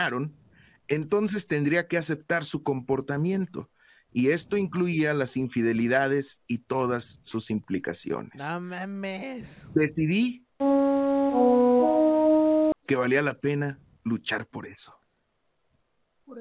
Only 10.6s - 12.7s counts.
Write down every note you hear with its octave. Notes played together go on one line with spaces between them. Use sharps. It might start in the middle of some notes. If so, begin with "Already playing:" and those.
Already playing: C#4
B3
D#4